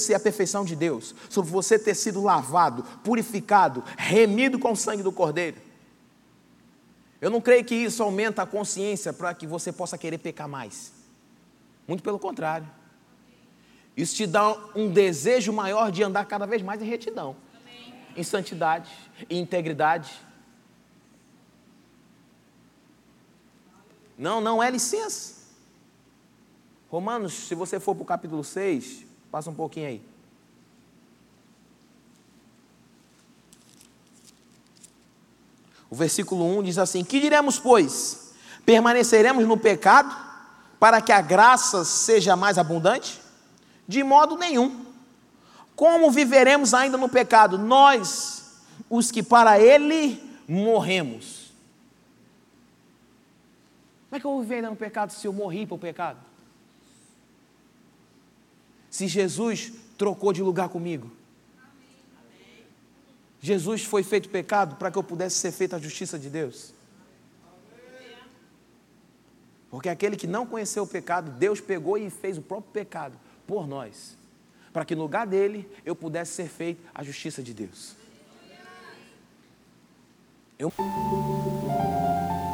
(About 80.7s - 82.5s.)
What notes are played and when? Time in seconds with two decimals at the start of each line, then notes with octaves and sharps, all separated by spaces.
80.79 G3 A5
80.96 D2
81.12 G3
81.28 G3
81.45 G3
81.62 C#3
81.69 F5
81.79 F2 G5
81.91 F5
81.97 F2
82.04 F5
82.13 F2 G5
82.30 A5